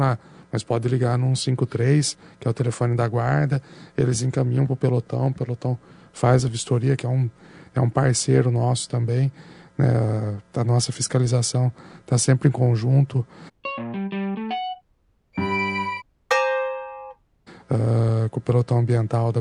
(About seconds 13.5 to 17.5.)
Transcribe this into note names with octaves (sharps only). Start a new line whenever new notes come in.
C#5
A#2
G3
G3
A3
F#5
G2 B5 D7
C5 G#5 A#5 D6